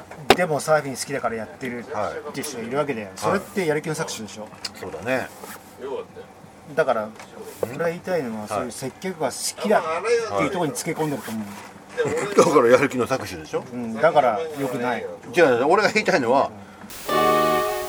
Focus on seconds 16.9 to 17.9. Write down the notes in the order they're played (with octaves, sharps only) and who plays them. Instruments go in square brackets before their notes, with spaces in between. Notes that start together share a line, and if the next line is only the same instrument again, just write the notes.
[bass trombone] D#2 [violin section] F#4 G#4 [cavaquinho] D5 [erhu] D#5